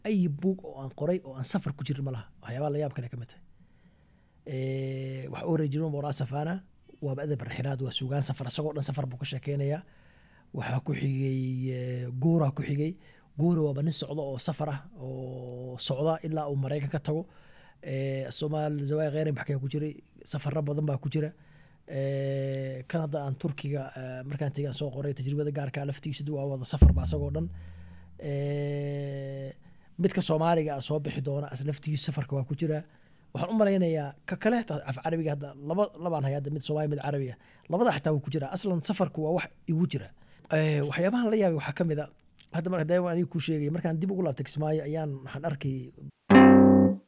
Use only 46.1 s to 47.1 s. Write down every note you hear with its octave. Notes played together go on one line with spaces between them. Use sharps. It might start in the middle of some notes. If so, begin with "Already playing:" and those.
G2 C4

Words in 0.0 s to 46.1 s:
Ay buug oo aan qoray oo aan safar ku jirin ma laha. Waxyaabaha la yaab kale ka mid tahay. Eh, waxa u horey jirin moraa safana waaba adab raxiraad waa sugaan safar isagoo dhan safar buu ka sheekeynayaa. Waxaa ku xigay eh, guura ku xigay. Guura waaba nin socdo oo safar ah oo socda ilaa uu maraykan ka tago. Eh, somaal zawaayi kheyrin baxkaa ku jiray? Safaro badan baa ku jira. Eh, kan hadda aan turkiga markaan tegaan soo qoray tajribada gaarka laftigiisa waa wada safar ba asagoo dhan. Midka soomaaliga ah soo bixi doona laftigiisu safarka waa ku jira waxaan u malaynayaa ka kale xitaa af carabiga hadda laba labaan hay hadda mid soomaali mid carabiga. Labada xitaa wuu ku jira. Aslan safarku waa wax igu jira. Waxyaabahan la yaabay waxaa ka mid a. Hadda mar hadee aniga kuu sheegay markaan dib ugu laabtay kismaayo ayaan waxaan arkay